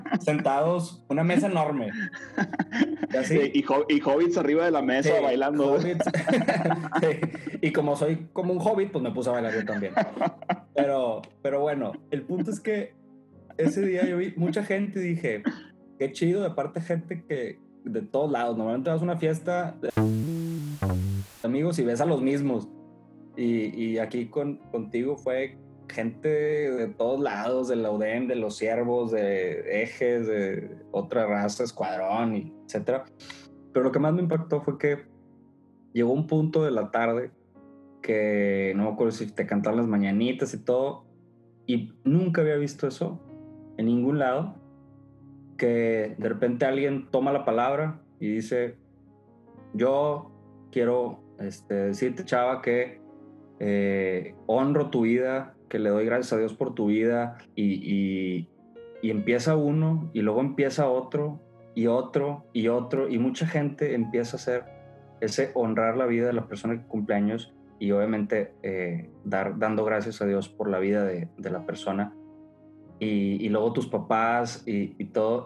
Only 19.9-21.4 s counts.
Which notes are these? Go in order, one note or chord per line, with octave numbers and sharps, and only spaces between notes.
A2
D3
E3
D3
G2
F#2
G2